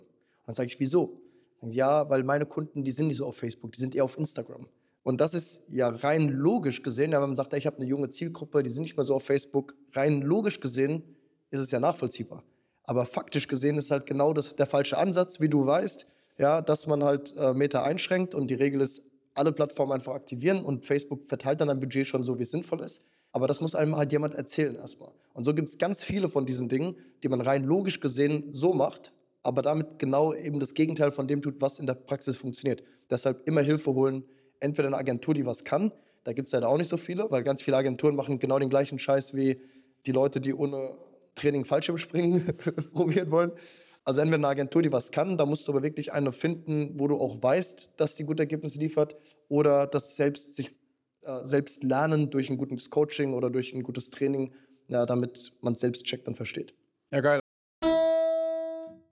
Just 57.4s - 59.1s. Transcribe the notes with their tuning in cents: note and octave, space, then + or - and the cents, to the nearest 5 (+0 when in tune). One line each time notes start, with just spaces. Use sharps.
E4 -25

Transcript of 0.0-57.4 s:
Und dann sage ich, wieso? Ja, weil meine Kunden, die sind nicht so auf Facebook, die sind eher auf Instagram. Und das ist ja rein logisch gesehen, wenn man sagt, ich habe eine junge Zielgruppe, die sind nicht mehr so auf Facebook, rein logisch gesehen ist es ja nachvollziehbar. Aber faktisch gesehen ist halt genau das, der falsche Ansatz, wie du weißt, ja, dass man halt äh, Meta einschränkt und die Regel ist, alle Plattformen einfach aktivieren und Facebook verteilt dann ein Budget schon so, wie es sinnvoll ist. Aber das muss einem halt jemand erzählen erstmal. Und so gibt es ganz viele von diesen Dingen, die man rein logisch gesehen so macht, aber damit genau eben das Gegenteil von dem tut, was in der Praxis funktioniert. Deshalb immer Hilfe holen, entweder eine Agentur, die was kann, da gibt es leider auch nicht so viele, weil ganz viele Agenturen machen genau den gleichen Scheiß wie die Leute, die ohne Training Fallschirmspringen probieren wollen. Also entweder eine Agentur, die was kann, da musst du aber wirklich eine finden, wo du auch weißt, dass die gute Ergebnisse liefert, oder das selbst sich äh, selbst lernen durch ein gutes Coaching oder durch ein gutes Training, ja, damit man es selbst checkt und versteht. Ja, geil.